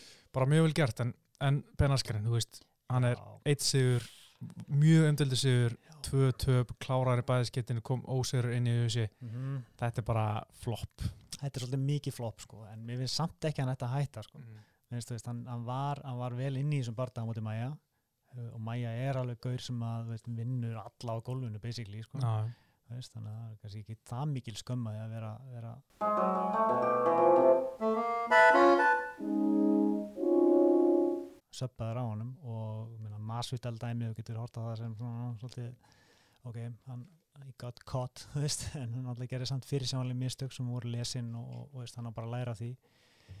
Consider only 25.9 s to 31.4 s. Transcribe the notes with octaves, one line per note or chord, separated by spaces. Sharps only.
G#3
F#3
G#3
A3
B2
G4
E3
F3
C3
A3
A#3
B4 E5 A5 B5
C#4 F4
B4 A5
G#3 C#4 D#4
C4 C#4 D#4 F4 F#4 C#5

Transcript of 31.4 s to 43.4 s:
söppaður á honum og masvital dæmi og getur horta það sem svona, svolítið ok, hann he got caught veist, en hann alltaf gerir samt fyrir sjónlega mistök sem voru lesin og, og veist, hann á bara að læra því.